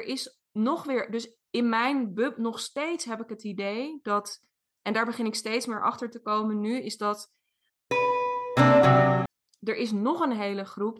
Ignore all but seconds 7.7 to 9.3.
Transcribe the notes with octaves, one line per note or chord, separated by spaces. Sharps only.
B4
C3 A#3 C4 D4
C3 F#3